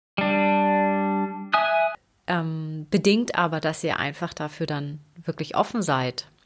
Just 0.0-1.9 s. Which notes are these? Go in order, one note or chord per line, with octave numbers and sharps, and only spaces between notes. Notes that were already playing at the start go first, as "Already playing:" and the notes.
G3 D4
E5 G#5 D#6 F#6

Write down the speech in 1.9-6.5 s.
ähm, bedingt aber, dass ihr einfach dafür dann wirklich offen seid.